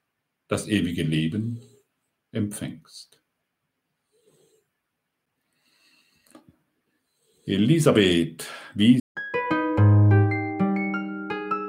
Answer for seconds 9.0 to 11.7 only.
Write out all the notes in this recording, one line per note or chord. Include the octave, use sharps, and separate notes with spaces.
G#6
B4
D#4
G#2
G4
C7
G3
C#7
F6
G#4
E6